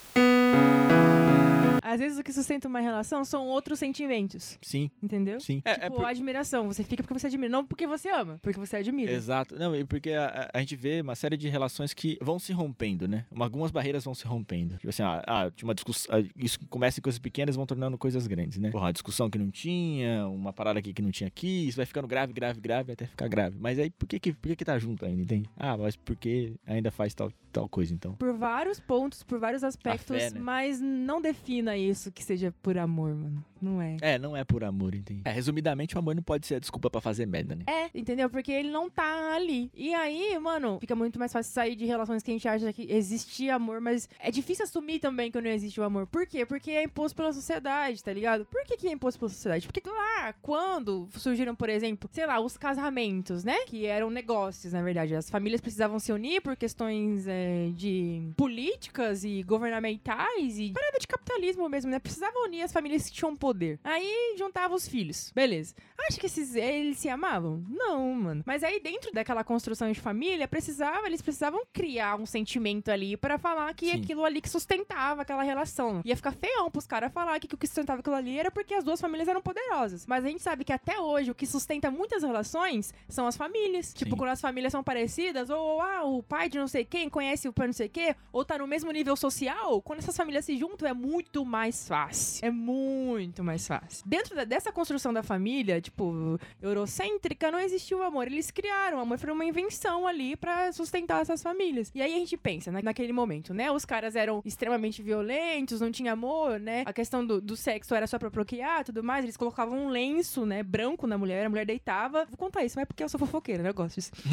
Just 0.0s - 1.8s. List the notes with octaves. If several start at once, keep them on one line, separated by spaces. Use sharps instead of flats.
B3
C#3
E3
C#3
B3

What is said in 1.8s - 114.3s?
Às vezes o que sustenta uma relação são outros sentimentos. Sim, Entendeu? sim. É, Tipo, é por- admiração. Você fica porque você admira. Não porque você ama, porque você admira. Exato. Não, e porque a, a- a gente vê uma série de relações que vão se rompendo, né? Uma- Algumas barreiras vão se rompendo. Tipo assim, ah, ah, uma discussão. ah, Isso começa em coisas pequenas vão tornando coisas grandes, né? Porra, uma discussão que não tinha, uma parada aqui que não tinha aqui, isso vai ficando grave, grave, grave, até ficar grave. Mas aí, por que que, por que, que tá junto ainda, entende? Ah, mas porque ainda faz tal, tal coisa, então. Por vários pontos, por vários aspectos, fé, né? mas não defina isso que seja por amor, mano. Não é. É, não é por amor, entende? É, resumidamente, o amor não pode ser a desculpa pra fazer merda, né? É, entendeu? Porque ele não tá ali. E aí, mano, fica muito mais fácil sair de relações que a gente acha que existia amor, mas é difícil assumir também que não existe o amor. Por quê? Porque é imposto pela sociedade, tá ligado? Por que, que é imposto pela sociedade? Porque lá, quando surgiram, por exemplo, sei lá, os casamentos, né? Que eram negócios, na verdade. As famílias precisavam se unir por questões é, de políticas e governamentais e parada de capitalismo mesmo, né? Precisavam unir as famílias que tinham poder. Aí juntava os filhos. Beleza. Acha que esses eles se amavam? Não, mano. Mas aí dentro daquela construção de família, precisava, eles precisavam criar um sentimento ali pra falar que Sim. aquilo ali que sustentava aquela relação. Ia ficar feião pros caras falar que o que sustentava aquilo ali era porque as duas famílias eram poderosas. Mas a gente sabe que até hoje o que sustenta muitas relações são as famílias. Tipo, Sim. quando as famílias são parecidas, ou ah, o pai de não sei quem conhece conhece o pai não sei o quê, ou tá no mesmo nível social, quando essas famílias se juntam é muito mais fácil. É muito mais fácil. Dentro da, dessa construção da família, tipo, eurocêntrica, não existiu o amor. Eles criaram. O amor foi uma invenção ali para sustentar essas famílias. E aí a gente pensa, né, naquele momento, né? Os caras eram extremamente violentos, não tinha amor, né? A questão do, do sexo era só pra procriar tudo mais. Eles colocavam um lenço, né, branco na mulher. A mulher deitava. Vou contar isso, mas é porque eu sou fofoqueira, né? Eu gosto disso.